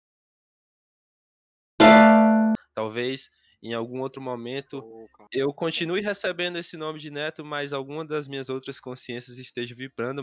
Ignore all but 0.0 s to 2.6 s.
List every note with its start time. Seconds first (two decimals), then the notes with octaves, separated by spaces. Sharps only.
1.80 A3 B4 D5 F5